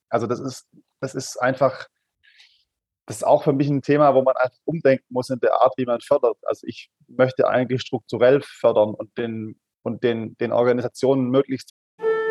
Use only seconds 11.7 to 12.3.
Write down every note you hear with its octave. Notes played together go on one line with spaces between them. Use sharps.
A4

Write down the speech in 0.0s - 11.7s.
Also das ist, das ist einfach, das ist auch für mich ein Thema, wo man einfach umdenken muss in der Art, wie man fördert. Also ich möchte eigentlich strukturell fördern und den, und den, den Organisationen möglichst